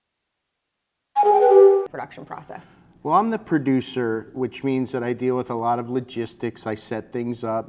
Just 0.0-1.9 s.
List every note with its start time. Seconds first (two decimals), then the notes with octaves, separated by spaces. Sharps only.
1.16 G#5
1.24 G#4
1.33 G5
1.41 B4
1.49 G4